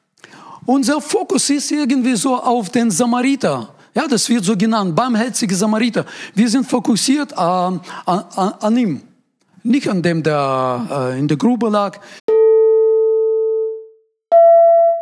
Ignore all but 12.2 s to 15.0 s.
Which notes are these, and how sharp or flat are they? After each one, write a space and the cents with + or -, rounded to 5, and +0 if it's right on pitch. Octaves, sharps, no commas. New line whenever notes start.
A4 +10
E5 +35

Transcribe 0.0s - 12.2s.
unser Fokus ist irgendwie so auf den Samariter. Ja, das wird so genannt, barmherzige Samariter. Wir sind fokussiert an, an, an ihm. Nicht an dem, der äh, in der Grube lag,